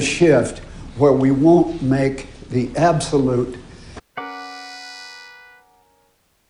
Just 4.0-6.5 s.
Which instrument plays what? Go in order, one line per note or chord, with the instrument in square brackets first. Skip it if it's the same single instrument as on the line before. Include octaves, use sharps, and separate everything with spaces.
[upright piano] C#4 A#4 [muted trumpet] B4 [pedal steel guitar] F#5 D6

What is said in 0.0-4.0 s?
shift where we won't make the absolute